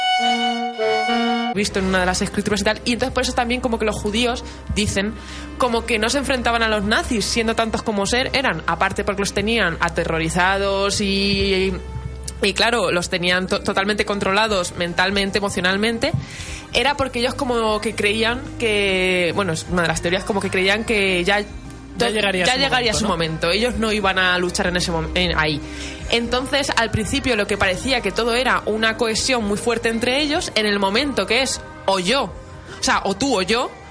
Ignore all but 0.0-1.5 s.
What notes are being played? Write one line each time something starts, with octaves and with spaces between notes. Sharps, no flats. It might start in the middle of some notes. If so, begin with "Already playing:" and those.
Already playing: F#5
A#3
A3 F#5
A#3